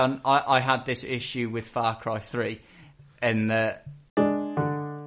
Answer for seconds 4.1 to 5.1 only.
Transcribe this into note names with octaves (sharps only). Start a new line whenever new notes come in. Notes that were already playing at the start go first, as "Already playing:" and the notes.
G#3 D4
D3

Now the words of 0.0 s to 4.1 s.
on. I, I had this issue with Far Cry Three, in that